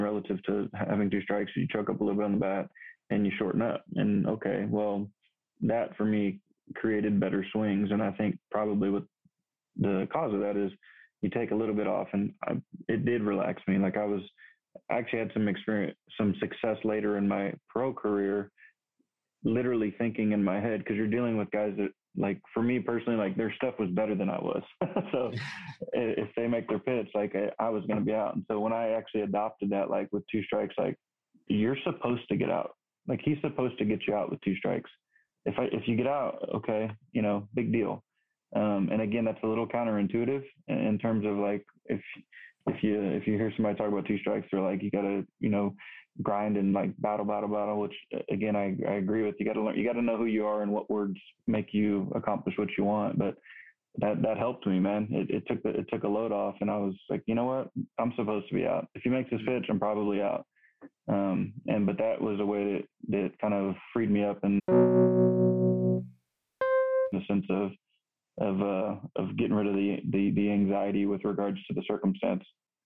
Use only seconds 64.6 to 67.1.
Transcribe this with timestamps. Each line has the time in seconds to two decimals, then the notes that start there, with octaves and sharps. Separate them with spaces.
64.68 B2 F#3
66.61 C5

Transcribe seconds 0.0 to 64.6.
Relative to having two strikes, you choke up a little bit on the bat and you shorten up. And okay, well, that for me created better swings. And I think probably what the cause of that is you take a little bit off and I, it did relax me. Like I was I actually had some experience, some success later in my pro career, literally thinking in my head, cause you're dealing with guys that like, for me personally, like their stuff was better than I was. so if they make their pitch, like I, I was going to be out. And so when I actually adopted that, like with two strikes, like you're supposed to get out. Like he's supposed to get you out with two strikes if I, if you get out, okay, you know, big deal. Um, and again, that's a little counterintuitive in, in terms of like if if you if you hear somebody talk about two strikes, they're like you got to you know grind and like battle, battle, battle. Which again, I, I agree with. You got to learn. You got to know who you are and what words make you accomplish what you want. But that that helped me, man. It, it took the, it took a load off, and I was like, you know what, I'm supposed to be out. If he makes this pitch, I'm probably out. Um, and but that was a way that that kind of freed me up in